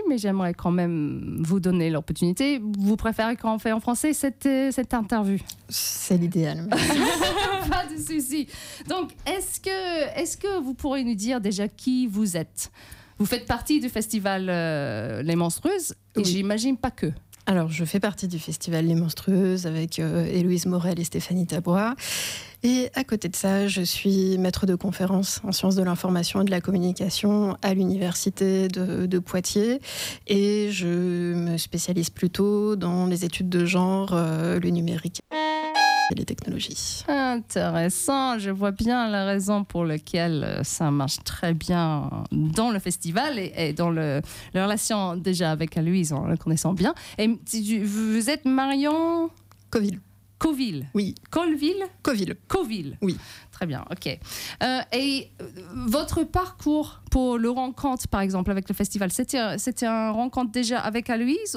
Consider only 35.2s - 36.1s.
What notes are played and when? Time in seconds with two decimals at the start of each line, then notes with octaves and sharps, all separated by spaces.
35.32 D#4
35.75 G5 G#5